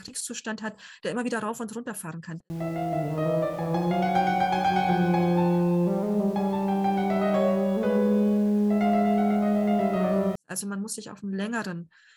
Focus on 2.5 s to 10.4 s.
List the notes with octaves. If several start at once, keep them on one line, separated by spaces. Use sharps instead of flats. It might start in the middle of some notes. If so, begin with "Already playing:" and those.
Already playing: E3
E5
F5
D#3 E5
D3
D#3
D#5
E3
D5
E3 G#5
F3 G#5
F#3 F5
F#5
G5
F#5
G5
G#5
G5
F#5
F3 G5
G#5
A5
G3
G#3
G3
G3 G#5
A5
G5
G5
F#5
E5
D#5
C#5
A3
G#3 B4
E5
G#3 F5
E5
F5
F#5
F5
D#5
E5
F5
G3 E5
F#3 D#5
D5
G3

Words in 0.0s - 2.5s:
Kriegszustand hat, der immer wieder rauf und runter fahren kann.